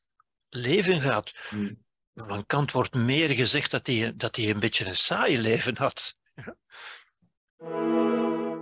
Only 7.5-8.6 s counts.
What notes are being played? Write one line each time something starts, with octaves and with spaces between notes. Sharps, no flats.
E3 A#3 E4 G#4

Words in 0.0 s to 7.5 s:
leven gehad. Hmm. Van Kant wordt meer gezegd dat hij, dat hij een beetje een saai leven had.